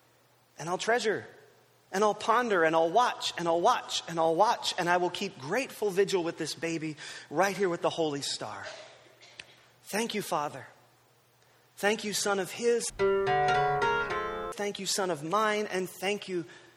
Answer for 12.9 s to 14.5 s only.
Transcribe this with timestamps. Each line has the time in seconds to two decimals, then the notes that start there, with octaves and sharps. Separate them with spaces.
12.99 G3
13.27 D3
13.48 A#4
13.54 C#3 B4
13.82 G#3 A#4
14.10 F3 A4